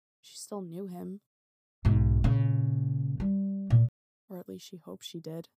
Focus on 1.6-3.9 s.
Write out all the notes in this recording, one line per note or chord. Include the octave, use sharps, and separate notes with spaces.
B1 G#2
A#2 C#3
G3
A#2